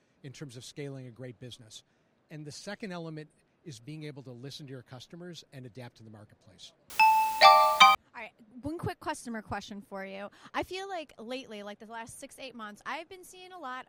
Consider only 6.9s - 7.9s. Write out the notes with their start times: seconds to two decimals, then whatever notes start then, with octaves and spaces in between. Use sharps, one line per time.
7.00 A5
7.41 D#5 F5 G5 A5 D6
7.80 G5 C6 D#6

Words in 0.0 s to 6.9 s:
in terms of scaling a great business. And the second element is being able to listen to your customers and adapt to the marketplace.